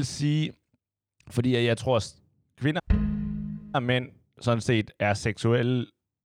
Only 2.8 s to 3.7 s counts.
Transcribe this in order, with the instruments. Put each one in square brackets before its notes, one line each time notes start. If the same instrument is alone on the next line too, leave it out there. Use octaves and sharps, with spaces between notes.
[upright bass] D#3 G#3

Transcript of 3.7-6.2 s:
og mænd sådan set er seksuelle